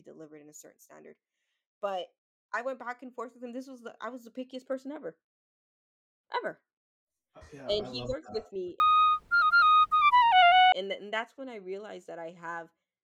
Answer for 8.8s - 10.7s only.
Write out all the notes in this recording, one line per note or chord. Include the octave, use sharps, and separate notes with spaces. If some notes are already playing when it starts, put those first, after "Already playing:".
Already playing: D#6
F6
D#6
F6
D#6
D#6
D6
B5
A#5
F#5
F5
F#5